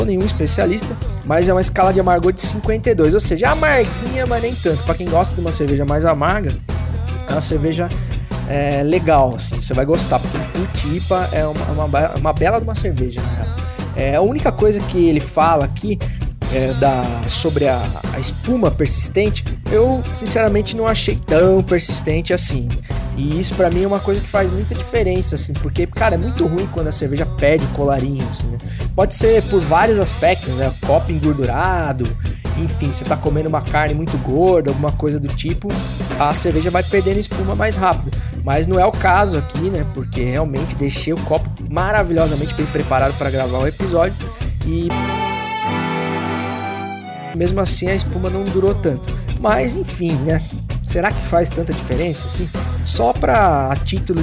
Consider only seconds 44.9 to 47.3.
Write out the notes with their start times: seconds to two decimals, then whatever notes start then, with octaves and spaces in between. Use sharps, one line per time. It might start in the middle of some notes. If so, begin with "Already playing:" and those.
Already playing: E2 B2 G3 B3 A4
45.64 G2 E3 G3 B3
46.34 G5
47.03 C#3 E3 B3 F#5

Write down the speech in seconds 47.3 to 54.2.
mesmo assim a espuma não durou tanto. Mas enfim, né? Será que faz tanta diferença assim? Só para a título